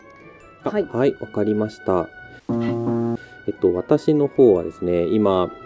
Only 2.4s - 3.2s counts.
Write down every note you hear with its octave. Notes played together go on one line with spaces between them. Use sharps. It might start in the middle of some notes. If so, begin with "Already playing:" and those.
A#2
A#2
A#2